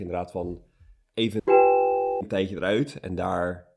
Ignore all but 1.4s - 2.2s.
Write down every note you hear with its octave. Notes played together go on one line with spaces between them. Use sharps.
F4 G4 B4 G5 G#5 E7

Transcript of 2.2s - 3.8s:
een tijdje eruit en daar